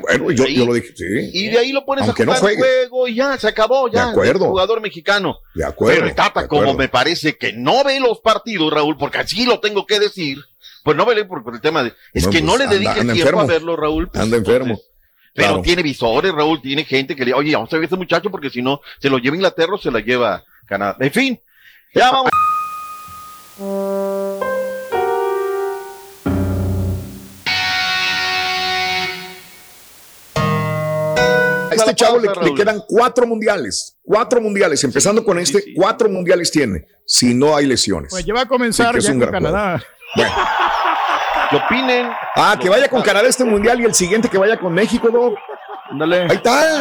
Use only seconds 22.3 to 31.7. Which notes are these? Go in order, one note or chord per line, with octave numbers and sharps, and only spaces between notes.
D#6
G3
C5
F#4 G4 A#4
B1 F#2 G3 C#4
F#4 A#4
A2 D#3 G3
D3 F#3 B4 F#5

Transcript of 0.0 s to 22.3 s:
acuerdo, yo, ahí- yo lo dije, sí. Y de ahí lo pones Aunque a no jugar el juegue. juego y ya, se acabó, ya. De acuerdo. el Jugador mexicano. De acuerdo. Pero el Tata, de acuerdo. como me parece que no ve los partidos, Raúl, porque así lo tengo que decir, pues no ve por, por el tema de. Es No, que no pues le dedique anda tiempo enfermo. a verlo, Raúl. pues, Anda enfermo. entonces, pero Claro. tiene visores, Raúl, tiene gente que le oye, vamos a ver a este muchacho porque si no, se lo lleva a Inglaterra o se la lleva Canadá. En fin, ya vamos a